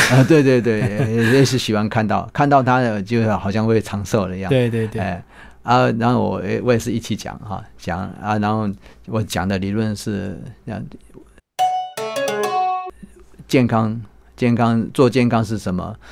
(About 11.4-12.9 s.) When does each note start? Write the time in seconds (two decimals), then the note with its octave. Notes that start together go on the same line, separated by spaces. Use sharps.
11.59 F#5
11.97 A3
12.16 C#4
12.28 G#3
12.43 F#4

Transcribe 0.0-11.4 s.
啊，对对对，也是喜欢看到看到他的，就好像会长寿的样子。对对对，哎啊，然后我也我也是一起讲哈，讲啊，然后我讲的理论是讲